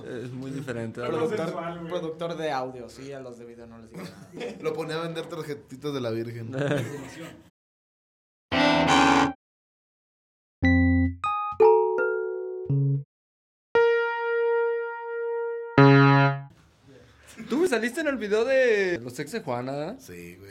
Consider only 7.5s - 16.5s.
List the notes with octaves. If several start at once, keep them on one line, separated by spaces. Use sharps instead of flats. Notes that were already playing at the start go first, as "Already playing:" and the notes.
E2 C4 D4
E2 D3 C#4 G5
F2 C4 B6
G#5 D#6
F#4 A4 G#5 A#5
B4
C#3
A#4
C#3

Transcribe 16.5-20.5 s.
Tú me saliste en el video de los ex de Juana. Sí, güey.